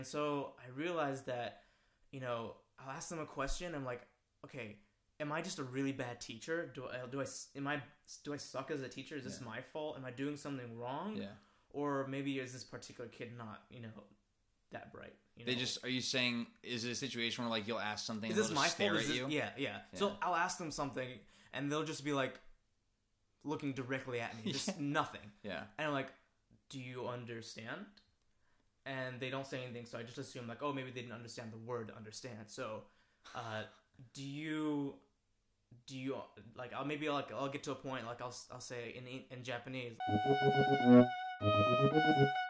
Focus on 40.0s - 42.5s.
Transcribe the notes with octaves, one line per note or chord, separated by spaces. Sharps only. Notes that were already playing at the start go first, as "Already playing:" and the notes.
Already playing: F#5
G#2
C#3
C#3
C#3
C#3
B2
G#2 D#5
G#2
B2
C#3
D#3 F#5
D#3
C#3